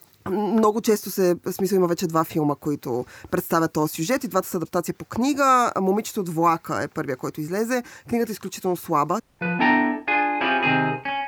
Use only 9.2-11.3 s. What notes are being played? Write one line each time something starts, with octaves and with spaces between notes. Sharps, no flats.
F3 B4
B3 D4 E4 A4 G5 A#5
D4 F4 G#4
C4 C#4 E4 F4 G4 G#4
C3 D#3 C4 G#4
C#4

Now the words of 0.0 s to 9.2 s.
много често се, в смисъл има вече два филма, които представят този сюжет и двата са адаптация по книга. Момичето от влака е първия, който излезе. Книгата е изключително слаба.